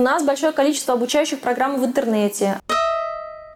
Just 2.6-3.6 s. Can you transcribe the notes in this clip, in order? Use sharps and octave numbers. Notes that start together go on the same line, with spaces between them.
D#5 E5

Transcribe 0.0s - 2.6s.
У нас большое количество обучающих программ в интернете.